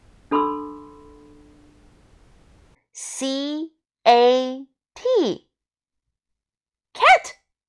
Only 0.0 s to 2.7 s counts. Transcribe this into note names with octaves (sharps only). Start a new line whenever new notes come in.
D4 A4 B5 C6 D6 E6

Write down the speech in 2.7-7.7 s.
C A T。” T。”